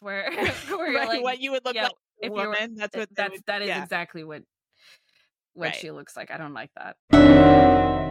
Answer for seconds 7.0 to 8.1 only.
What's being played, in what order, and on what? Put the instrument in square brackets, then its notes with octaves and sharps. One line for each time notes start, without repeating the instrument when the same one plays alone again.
[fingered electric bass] F1 D4 [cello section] D#3 C4 [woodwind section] F#3 G3 [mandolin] E5 F#5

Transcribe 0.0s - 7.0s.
where where you're like what you would look yeah, like if woman. That's what that's would, that is yeah. exactly what what right. she looks like. I don't like that.